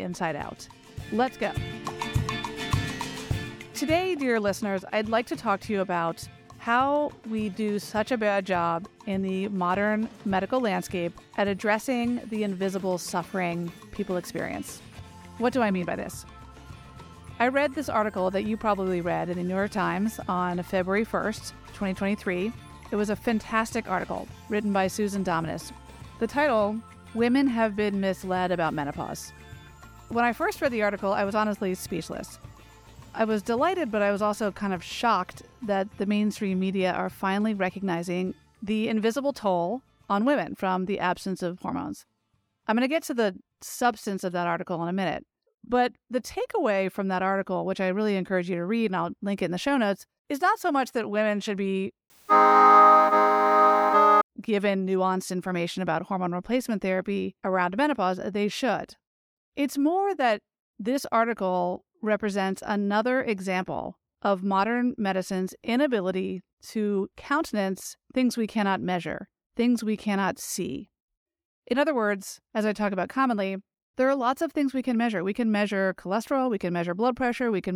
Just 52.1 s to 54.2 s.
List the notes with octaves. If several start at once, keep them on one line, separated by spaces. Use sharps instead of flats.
G#3 C4 D#4 G#4
G#3 C4 D#4 G#4
G#3 D4 G#4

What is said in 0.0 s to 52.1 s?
inside out. Let's go. Today, dear listeners, I'd like to talk to you about how we do such a bad job in the modern medical landscape at addressing the invisible suffering people experience. What do I mean by this? I read this article that you probably read in the New York Times on February 1st, 2023. It was a fantastic article written by Susan Dominus. The title, Women Have Been Misled About Menopause. When I first read the article, I was honestly speechless. I was delighted, but I was also kind of shocked that the mainstream media are finally recognizing the invisible toll on women from the absence of hormones. I'm going to get to the substance of that article in a minute. But the takeaway from that article, which I really encourage you to read, and I'll link it in the show notes, is not so much that women should be